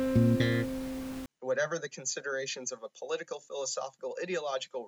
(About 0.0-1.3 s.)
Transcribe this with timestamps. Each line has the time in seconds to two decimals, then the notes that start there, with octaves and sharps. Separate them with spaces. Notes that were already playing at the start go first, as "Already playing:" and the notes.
Already playing: C4
0.15 A#2
0.40 A#2